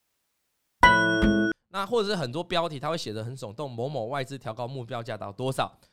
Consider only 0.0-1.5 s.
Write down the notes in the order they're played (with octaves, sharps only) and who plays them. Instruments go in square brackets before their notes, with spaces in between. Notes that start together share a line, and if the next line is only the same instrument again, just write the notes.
[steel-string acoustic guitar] A2 [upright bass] F3 [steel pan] B5 [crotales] F#6
[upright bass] G#3 C4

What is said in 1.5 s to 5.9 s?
那或者是很多标题他会写得很耸动，某某外资调高目标价到多少？